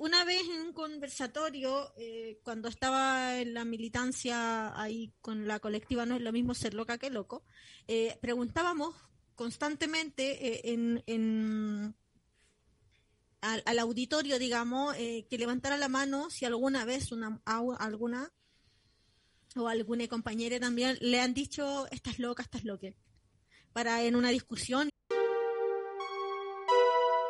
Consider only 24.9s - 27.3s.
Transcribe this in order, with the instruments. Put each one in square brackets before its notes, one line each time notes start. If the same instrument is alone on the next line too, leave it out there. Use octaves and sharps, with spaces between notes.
[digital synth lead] G4 [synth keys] A#4
[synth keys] C#6
[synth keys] B4 B5 [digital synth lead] E5